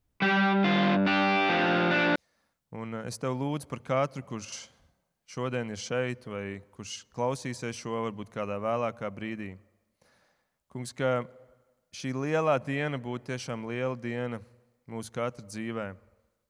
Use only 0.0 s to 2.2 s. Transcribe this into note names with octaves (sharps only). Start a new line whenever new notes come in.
G3 G4
G2 F4
D4 G4
F3
D4